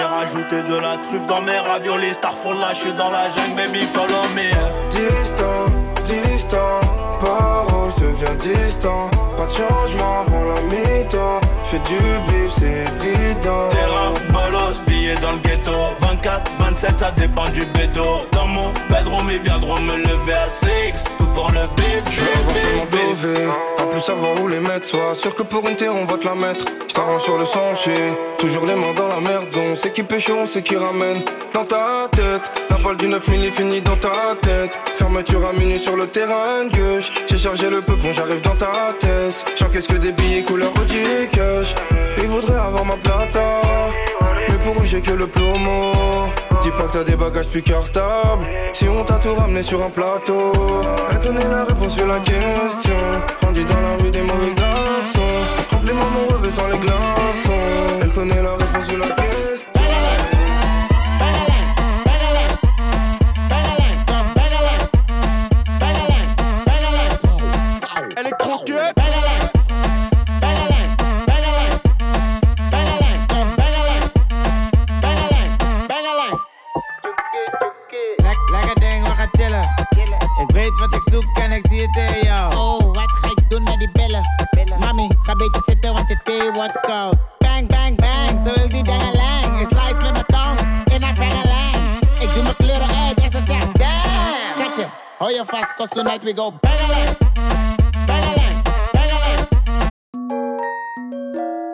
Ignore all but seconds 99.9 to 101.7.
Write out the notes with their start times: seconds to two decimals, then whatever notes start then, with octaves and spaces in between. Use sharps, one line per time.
100.14 B3
100.30 A#4 C#5 G#5
100.59 A#5 A#6
100.97 B3
101.12 C#5
101.34 E4 D5 F5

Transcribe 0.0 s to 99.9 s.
rajouté de la truffe dans mes raviolis. Starfall là, je suis dans la jungle, baby, follow me. Distant, distant, paro, je deviens distant. Pas de changement avant la mi-temps. J'fais du bif, c'est évident. Terrain, bolos, dans le ghetto 24, 27, ça dépend du bédo Dans mon bedroom, ils viendront me lever à 6 Tout pour le bif, Je veux avoir tellement plus savoir où les mettre. Sois sûr que pour une terre on va te la mettre. J't'arrange sur le sentier, toujours les mains dans la merde. On sait qui pêche, on sait qui ramène. Dans ta tête, la balle du 9000 est finie dans ta tête. Fermeture à minuit sur le terrain gauche. J'ai chargé le peu, bon j'arrive dans ta tête. J'encaisse que des billets couleur Audi. Ils voudraient avoir ma plata, mais pour j'ai que le plomo. Dis pas que t'as des bagages plus cartables. Si on t'a tout ramené sur un plateau, elle connaît la réponse sur la question. Grandi dans la rue des mauvais garçons. Remplis-moi mon revêt sans les glaçons. Elle connaît la réponse sur la question. go. Bang bang bang. So el di ganga lang it's like lemon and i ganga lang ik doe me klere uit dat the slap bang Sketchy, you your fast 'cause tonight we go ganga lang ganga lang ganga lang